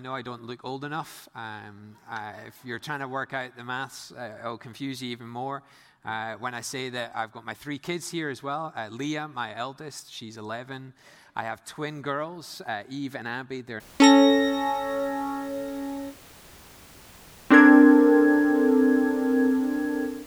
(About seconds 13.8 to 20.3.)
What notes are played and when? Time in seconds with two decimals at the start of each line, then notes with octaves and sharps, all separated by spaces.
14.00 C#4 A4 A#6
17.50 C4 D4 A4 A#4 G#6